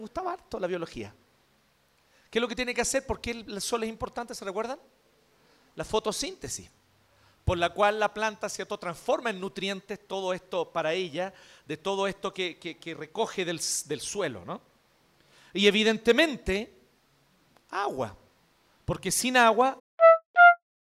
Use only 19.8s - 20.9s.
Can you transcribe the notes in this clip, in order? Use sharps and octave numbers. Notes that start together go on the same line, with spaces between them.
E5
F5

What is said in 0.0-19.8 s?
gustaba harto la biología. ¿Qué es lo que tiene que hacer? ¿Por qué el sol es importante? ¿Se recuerdan? La fotosíntesis por la cual la planta ¿cierto? transforma en nutrientes todo esto para ella, de todo esto que, recoge del, suelo. ¿no? Y evidentemente, agua, porque sin agua